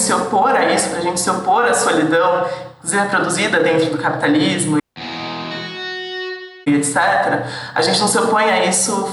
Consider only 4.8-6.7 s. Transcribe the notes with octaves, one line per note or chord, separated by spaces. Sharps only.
E2 G#3
F#4